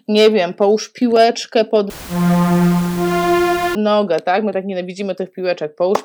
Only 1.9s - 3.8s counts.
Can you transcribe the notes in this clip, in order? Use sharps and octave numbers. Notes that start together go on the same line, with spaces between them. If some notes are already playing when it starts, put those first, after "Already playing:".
F3
F4